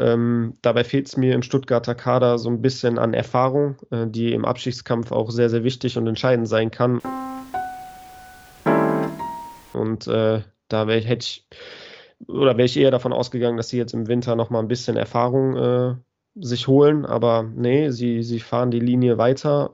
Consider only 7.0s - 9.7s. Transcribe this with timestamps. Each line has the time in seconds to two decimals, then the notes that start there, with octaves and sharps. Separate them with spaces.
7.04 C4
7.54 F#5
8.66 D#3 G3 A3 C4 C#4 E4
9.19 A#5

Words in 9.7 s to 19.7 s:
Und äh, da wär, hätte ich, oder wäre ich eher davon ausgegangen, dass sie jetzt im Winter nochmal ein bisschen Erfahrung äh, sich holen. Aber nee, sie, sie fahren die Linie weiter.